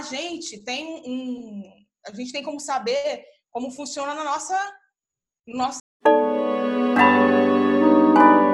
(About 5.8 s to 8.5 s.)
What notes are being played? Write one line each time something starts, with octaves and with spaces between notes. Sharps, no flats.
G#3 B3 D#4 A4 C#5 D5
G2 D4 F#5 A5 B5
D#4
B4 D5 G#5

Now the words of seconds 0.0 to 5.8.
gente tem um, a gente tem como saber como funciona na nossa, no nosso